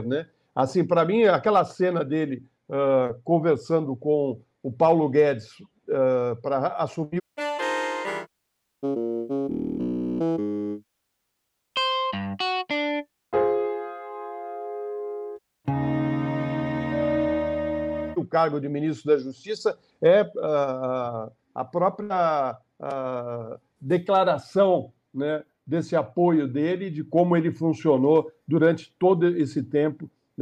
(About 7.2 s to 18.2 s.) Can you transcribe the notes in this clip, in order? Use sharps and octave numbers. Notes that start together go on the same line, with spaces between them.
D4
D4 D#4 F4 G#4 A#4 C5
D#3 E3 G3 D4 F4 G#4
C#3
A#2
C#3
D#1
B1
E3
G#2
C5
G2
F#4
D4
F4 G#4 C5
D#2 C#3 D#4
D5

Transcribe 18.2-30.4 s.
o cargo de ministro da Justiça é uh, a própria declaração né, desse apoio dele, de como ele funcionou durante todo esse tempo,